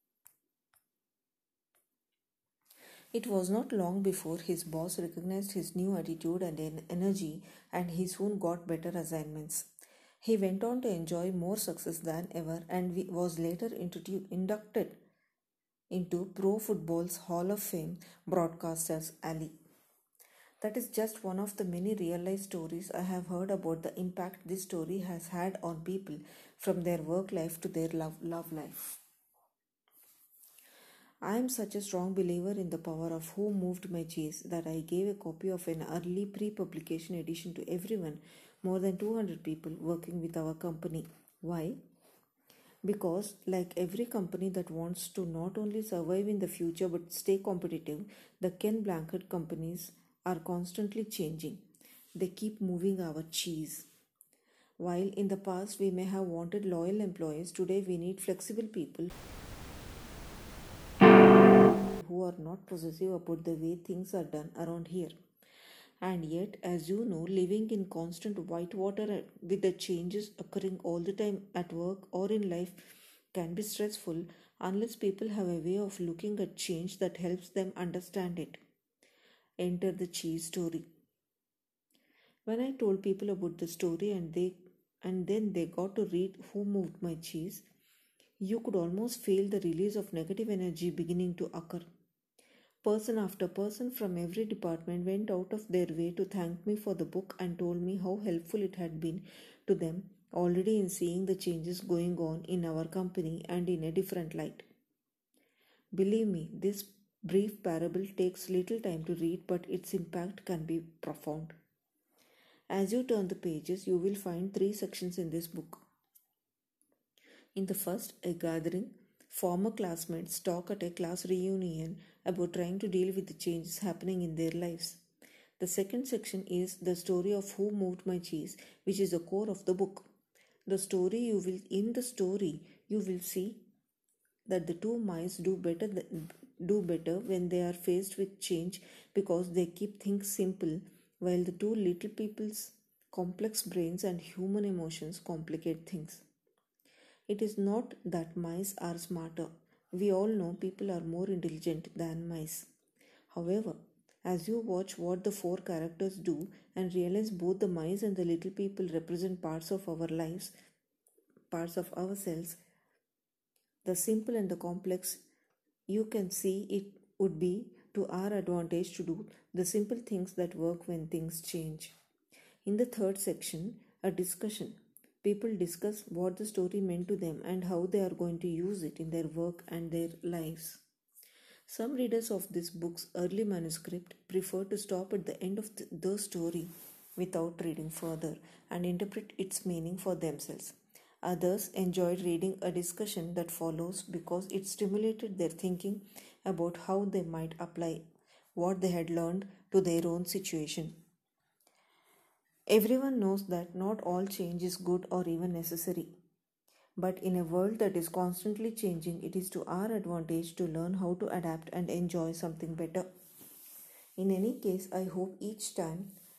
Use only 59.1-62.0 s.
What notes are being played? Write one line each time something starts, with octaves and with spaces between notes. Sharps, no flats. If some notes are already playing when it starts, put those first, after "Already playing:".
B2 G3 F4 G4 A4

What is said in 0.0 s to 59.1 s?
It was not long before his boss recognized his new attitude and energy, and he soon got better assignments. He went on to enjoy more success than ever and was later inducted into Pro Football's Hall of Fame Broadcasters Alley. That is just one of the many real life stories I have heard about the impact this story has had on people from their work life to their love, love life. I am such a strong believer in the power of Who Moved My Cheese that I gave a copy of an early pre publication edition to everyone, more than 200 people working with our company. Why? Because, like every company that wants to not only survive in the future but stay competitive, the Ken Blanchard companies are constantly changing. They keep moving our cheese. While in the past we may have wanted loyal employees, today we need flexible people